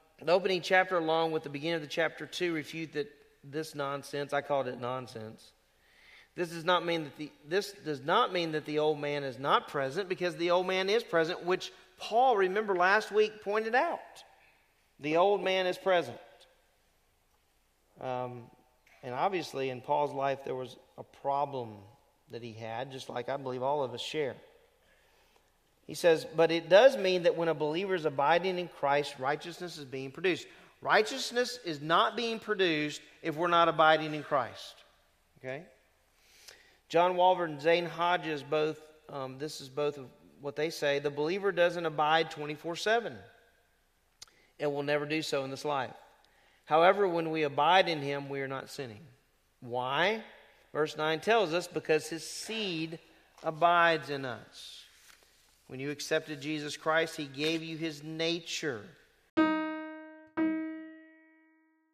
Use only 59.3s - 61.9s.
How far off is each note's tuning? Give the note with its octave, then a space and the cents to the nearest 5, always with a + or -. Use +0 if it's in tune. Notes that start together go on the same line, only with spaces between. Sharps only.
D#4 +10
D#4 +35